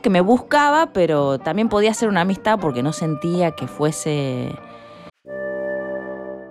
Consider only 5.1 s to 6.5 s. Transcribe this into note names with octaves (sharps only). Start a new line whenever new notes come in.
C2 D5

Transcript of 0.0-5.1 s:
que me buscaba, pero también podía ser una amistad porque no sentía que fuese